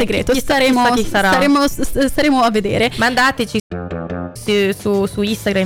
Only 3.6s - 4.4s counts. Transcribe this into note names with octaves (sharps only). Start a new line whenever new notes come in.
F2
E2
F2